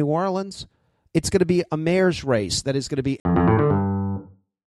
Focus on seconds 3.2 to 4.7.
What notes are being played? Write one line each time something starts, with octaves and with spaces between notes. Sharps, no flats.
F2
F2
A2
D3
G2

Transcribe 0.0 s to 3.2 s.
New Orleans, it's going to be a mayor's race that is going to be